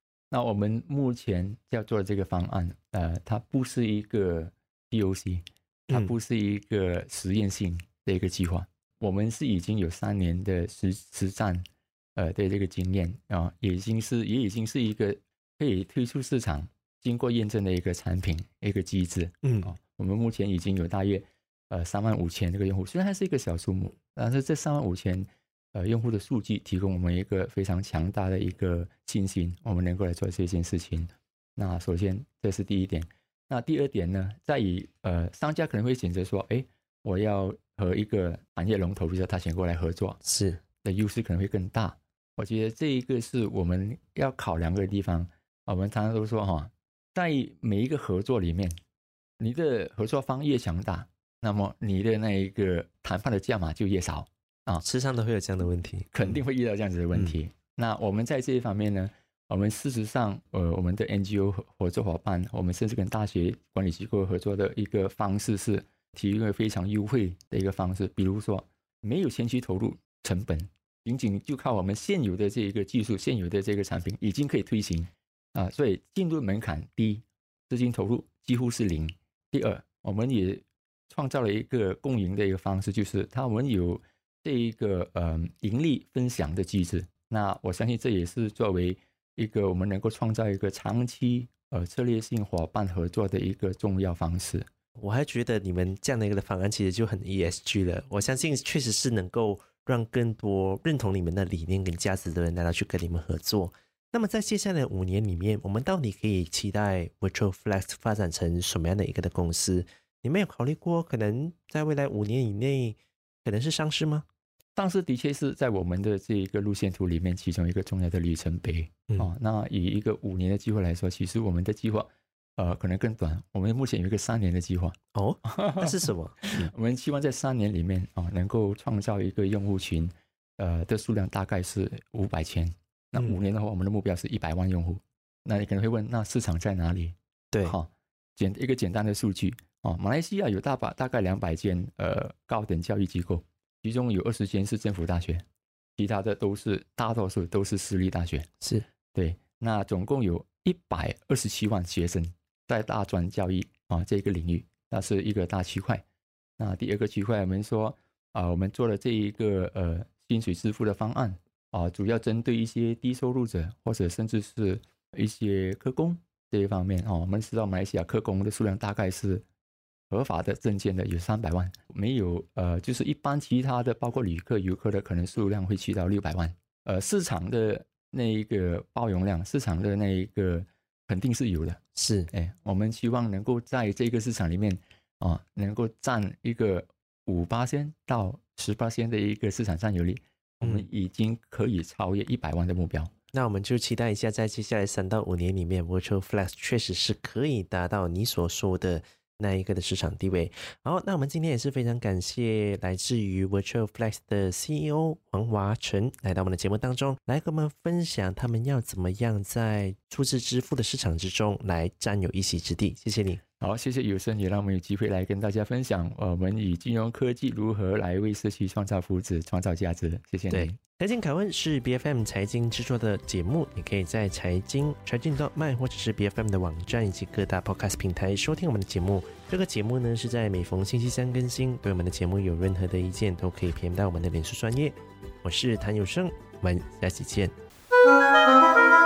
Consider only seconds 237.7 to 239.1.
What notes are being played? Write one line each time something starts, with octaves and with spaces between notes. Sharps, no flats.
B4
C#4
G#5
D#5
C4
E4
A#4
E4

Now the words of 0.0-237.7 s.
那我们目前要做的这个方案，呃，它不是一个 POC，它不是一个实验性的一个计划。嗯、我们是已经有三年的实实战，呃，的这个经验啊，也已经是也已经是一个可以推出市场、经过验证的一个产品、一个机制。嗯，啊，我们目前已经有大约呃三万五千这个用户，虽然还是一个小数目，但是这三万五千。呃，用户的数据提供我们一个非常强大的一个信心，我们能够来做这件事情。那首先这是第一点。那第二点呢，在于呃，商家可能会选择说，哎，我要和一个行业龙头，比如说他选过来合作，是的优势可能会更大。我觉得这一个是我们要考量的地方。我们常常都说哈，在每一个合作里面，你的合作方越强大，那么你的那一个谈判的价码就越少。啊，时常都会有这样的问题，肯定会遇到这样子的问题。嗯、那我们在这一方面呢，我们事实上，呃，我们的 NGO 合作伙伴，我们甚至跟大学管理机构合作的一个方式是提一个非常优惠的一个方式，比如说 没有前期投入成本，仅仅就靠我们现有的这一个技术、现有的这个产品，已经可以推行啊。所以进入门槛低，资金投入几乎是零。第二，我们也创造了一个共赢的一个方式，就是他们有。这一个嗯盈利分享的机制，那我相信这也是作为一个我们能够创造一个长期呃策略性伙伴合作的一个重要方式。我还觉得你们这样的一个方案其实就很 ESG 了。我相信确实是能够让更多认同你们的理念跟价值的人来到去跟你们合作。那么在接下来五年里面，我们到底可以期待 Virtual Flex 发展成什么样的一个的公司？你们有考虑过可能在未来五年以内？可能是上市吗？上市的确是在我们的这一个路线图里面其中一个重要的里程碑哦。那以一个五年的计划来说，其实我们的计划呃，可能更短。我们目前有一个三年的计划哦，那是什么？我们希望在三年里面啊、呃，能够创造一个用户群，呃的数量大概是五百千。那五年的话，我们的目标是一百万用户。那你可能会问，那市场在哪里？对，好，简一个简单的数据啊，马来西亚有大把大概两百间呃高等教育机构，其中有二十间是政府大学，其他的都是大多数都是私立大学。是对，那总共有一百二十七万学生在大专教育啊这个领域，那是一个大区块。那第二个区块，我们说啊，我们做了这一个呃薪水支付的方案啊，主要针对一些低收入者或者甚至是一些科工这一方面啊，我们知道马来西亚科工的数量大概是合法的证件的有三百万，没有呃就是一般其他的包括旅客、游客的可能数量会去到六百万。呃，市场的那一个包容量，市场的那一个肯定是有的。是，哎，我们希望能够在这个市场里面啊，能够占一个五八仙到十八仙的一个市场占有率，我们已经可以超越一百万的目标。那我们就期待一下，在接下来三到五年里面，Virtual Flex 确实是可以达到你所说的 那一个的市场地位。好，那我们今天也是非常感谢来自于 Virtual Flex 的 CEO 黄华成来到我们的节目当中，来跟我们分享他们要怎么样在数字支付的市场之中来占有一席之地。谢谢你。好，谢谢有声，也让我们有机会来跟大家分享，我们以金融科技如何来为社区创造福祉、创造价值。谢谢你。对，财经凯文是 BFM 财经制作的节目，你可以在财经财经 .my 或者是 BFM 的网站以及各大 Podcast 平台收听我们的节目。这个节目呢是在每逢星期三更新。对我们的节目有任何的意见，都可以 PM 到我们的脸书专业。我是谭有声，我们下期见。